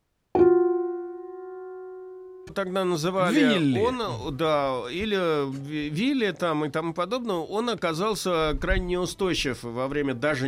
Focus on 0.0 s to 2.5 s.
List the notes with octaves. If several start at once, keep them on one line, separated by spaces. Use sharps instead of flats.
F4 F#4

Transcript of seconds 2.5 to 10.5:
тогда называли. Вилли. Он, да, или Вилли там и тому подобное, он оказался крайне неустойчив во время даже